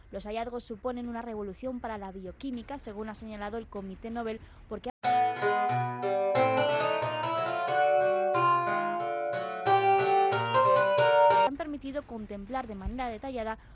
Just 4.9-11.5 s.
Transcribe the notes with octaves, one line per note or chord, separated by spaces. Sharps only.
A2 B3
F3
G#3
B2
G3
A2 C4
D4
E3 A3
D#4
A#2 D#4
E4
F#3 A3
F4
D3 F#4
G3
C3 F4
D#3 G#3
D3
F#3 A3
A#2 G4
F#3 A3
A#2 A#4
C5
G3
B4
D3 A#4
G3 A#4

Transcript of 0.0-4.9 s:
Los hallazgos suponen una revolución para la bioquímica, según ha señalado el Comité Nobel, porque